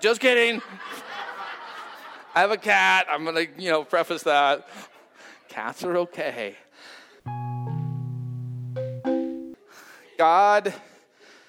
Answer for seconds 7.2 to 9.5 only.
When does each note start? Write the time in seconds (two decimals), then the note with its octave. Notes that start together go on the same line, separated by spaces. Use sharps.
7.26 B2 G#5
7.67 D#3
8.76 C5
9.05 C4 E4 C5